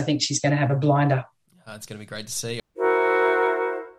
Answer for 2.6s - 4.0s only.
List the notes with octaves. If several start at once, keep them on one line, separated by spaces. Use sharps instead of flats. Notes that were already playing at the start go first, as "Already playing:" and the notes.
E4 F#4 A#4 C5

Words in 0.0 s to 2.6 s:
I think she's going to have a blinder. Uh, it's going to be great to see.